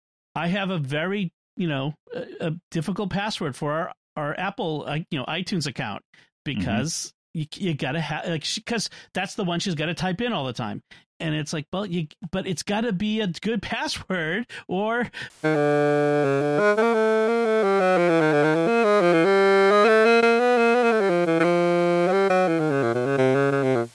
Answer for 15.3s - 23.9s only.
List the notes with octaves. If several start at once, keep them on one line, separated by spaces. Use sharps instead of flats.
D#3
D3
C#3
D3
G#3
A3
A#3
A3
A#3
A3
G3
F#3
F3
E3
D#3
D3
D#3
E3
A#3
G#3
F3
E3
G3
G#3
A#3
A3
A#3
A#3
B3
A#3
B3
A#3
A3
G3
F3
E3
E3
F3
F#3
G3
F#3
E3
D#3
C#3
A#2
B2
C#3
C3
C#3
C#3
C3
A#2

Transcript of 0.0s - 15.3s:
i have a very you know a, a difficult password for our our apple uh, you know itunes account because you, you gotta have like because that's the one she's got to type in all the time. And it's like well you but it's got to be a good password or